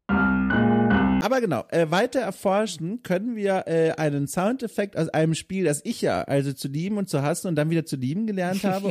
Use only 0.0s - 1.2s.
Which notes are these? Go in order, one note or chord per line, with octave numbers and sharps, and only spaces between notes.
C2 F6
A#2 G#3 F#6
C2 F#6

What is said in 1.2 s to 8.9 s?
Aber genau, äh, weiter erforschen können wir äh, einen Soundeffekt aus einem Spiel, das ich ja also zu lieben und zu hassen und dann wieder zu lieben gelernt habe.